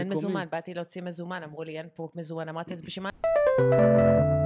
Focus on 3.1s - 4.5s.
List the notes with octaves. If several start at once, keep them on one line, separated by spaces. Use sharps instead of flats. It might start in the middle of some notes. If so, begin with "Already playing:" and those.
E5
D5
C5
C3 B4
E5
A3 D5
F2 E5
D3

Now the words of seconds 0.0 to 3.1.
נכון, אין מזומן, באתי להוציא מזומן, אמרו לי אין פה מזומן, אמרתי אז בשביל מה